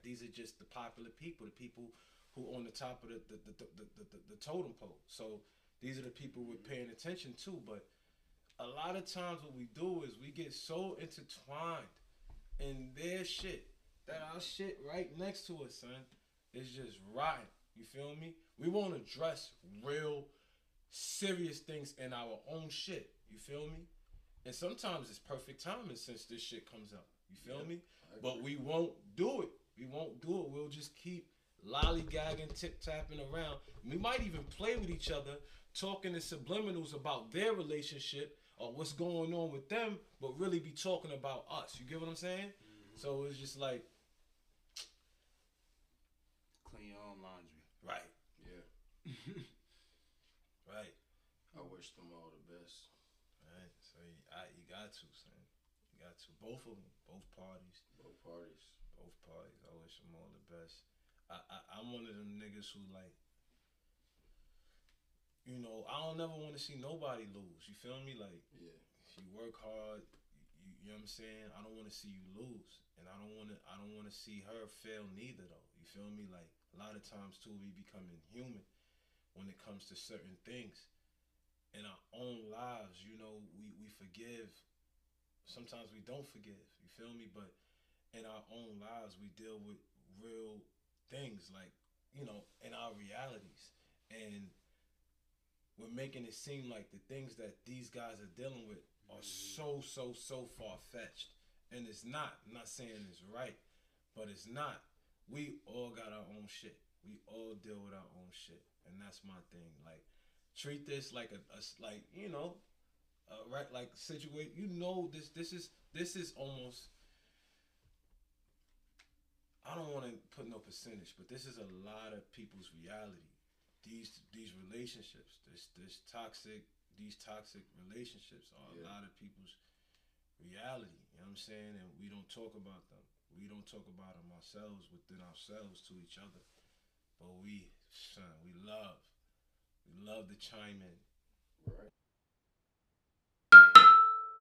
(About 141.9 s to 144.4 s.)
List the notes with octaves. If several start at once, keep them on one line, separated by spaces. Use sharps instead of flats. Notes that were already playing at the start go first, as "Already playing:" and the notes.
F6
E6